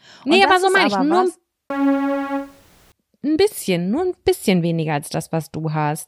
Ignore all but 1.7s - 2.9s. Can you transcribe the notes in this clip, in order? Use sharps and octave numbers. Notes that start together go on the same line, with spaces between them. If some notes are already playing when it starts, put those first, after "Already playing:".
Already playing: C#4